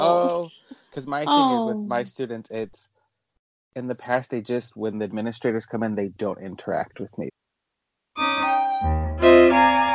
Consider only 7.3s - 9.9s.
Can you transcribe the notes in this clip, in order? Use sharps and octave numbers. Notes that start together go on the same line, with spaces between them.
C#4 D#4 D6 D#6
G5
D#2
C4 F4 C5 D#5 E5
D5 F5 G#5 A#5